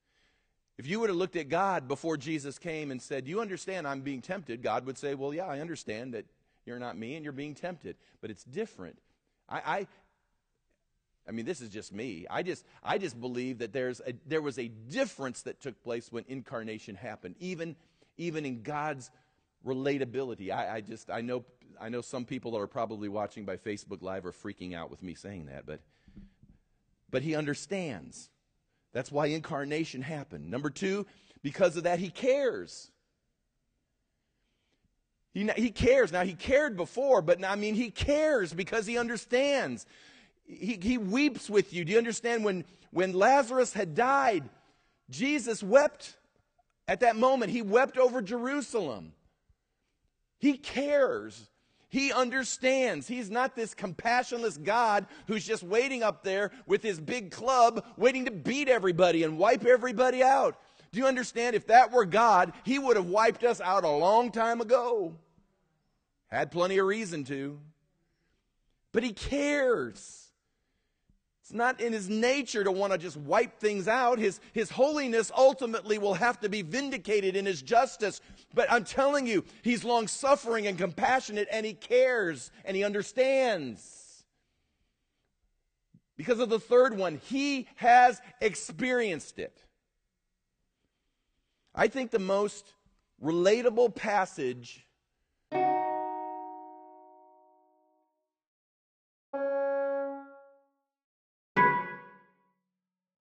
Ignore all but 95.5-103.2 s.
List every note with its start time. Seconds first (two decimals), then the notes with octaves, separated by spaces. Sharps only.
95.52 D#4 F#4
99.34 C#4
101.56 B4 C#5